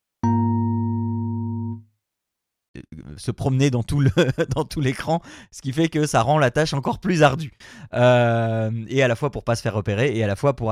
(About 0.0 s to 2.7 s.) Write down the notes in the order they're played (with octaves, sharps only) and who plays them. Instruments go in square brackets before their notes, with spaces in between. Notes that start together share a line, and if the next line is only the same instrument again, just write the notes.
[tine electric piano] G#2 A#3 F4 A#5